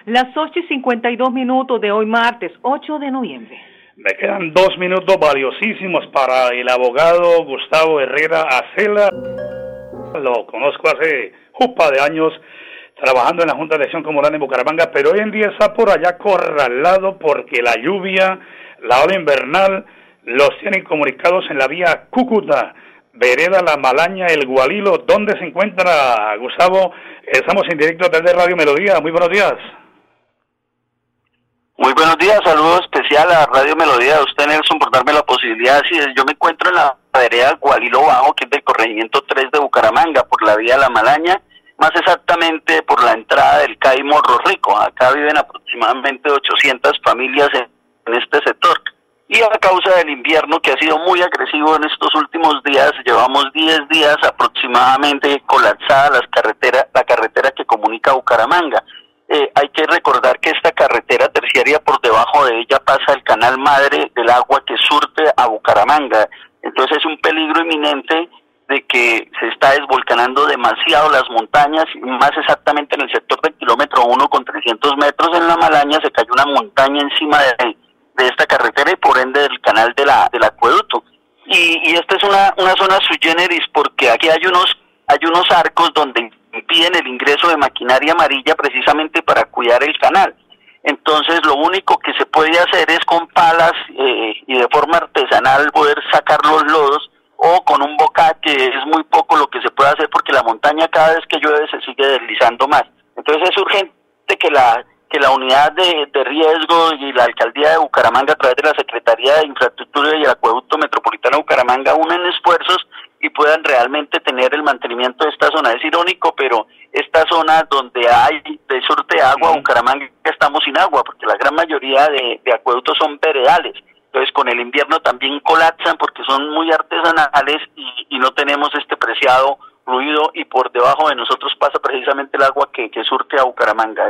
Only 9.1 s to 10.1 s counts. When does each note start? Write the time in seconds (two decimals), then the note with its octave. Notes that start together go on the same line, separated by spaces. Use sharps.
9.11 C2 B2 B3 C5
9.24 C5
9.38 D5
9.51 C5
9.92 B2 A3 C4 G#4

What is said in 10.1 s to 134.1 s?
Lo conozco hace jupa de años trabajando en la Junta de Elección Comunal en Bucaramanga, pero hoy en día está por allá corralado porque la lluvia, la ola invernal, los tienen comunicados en la vía Cúcuta, Vereda La Malaña, El Gualilo. ¿Dónde se encuentra Gustavo? Estamos en directo desde Radio Melodía. Muy buenos días. Muy buenos días, saludo especial a Radio Melodía, a usted Nelson por darme la posibilidad. Sí, yo me encuentro en la vereda Gualilo Bajo, que es del corregimiento 3 de Bucaramanga, por la vía La Malaña, más exactamente por la entrada del CAI Morro Rico. Acá viven aproximadamente 800 familias en, este sector. Y a causa del invierno que ha sido muy agresivo en estos últimos días, llevamos 10 días aproximadamente colapsada las carreteras, la carretera que comunica Bucaramanga. Eh, hay que recordar que esta carretera terciaria por debajo de ella pasa el canal madre del agua que surte a Bucaramanga. Entonces es un peligro inminente de que se está desvolcanando demasiado las montañas, más exactamente en el sector del kilómetro 1 con 300 metros en la Malaña se cayó una montaña encima de, de esta carretera y por ende del canal de la, del acueducto. y, y esta es una, una zona sui generis porque aquí hay unos, hay unos arcos donde impiden el ingreso de maquinaria amarilla precisamente para cuidar el canal. Entonces lo único que se puede hacer es con palas eh, y de forma artesanal poder sacar los lodos o con un boca que es muy poco lo que se puede hacer porque la montaña cada vez que llueve se sigue deslizando más. Entonces es urgente que la que la unidad de, de riesgo y la alcaldía de Bucaramanga a través de la Secretaría de Infraestructura y el Acueducto Metropolitano de Bucaramanga unen esfuerzos y puedan realmente tener el mantenimiento de esta zona. Es irónico, pero esta zona donde hay de surte de agua, Bucaramanga estamos sin agua, porque la gran mayoría de, de acueductos son veredales. Entonces con el invierno también colapsan porque son muy artesanales y, no tenemos este preciado fluido y por debajo de nosotros pasa precisamente el agua que, que surte a Bucaramanga,